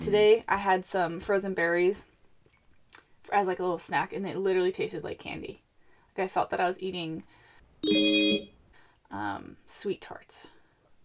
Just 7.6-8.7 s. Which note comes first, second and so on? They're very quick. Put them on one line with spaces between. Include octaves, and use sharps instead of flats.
D#4 G#4 G#3 C#5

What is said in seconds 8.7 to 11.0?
um, SweeTarts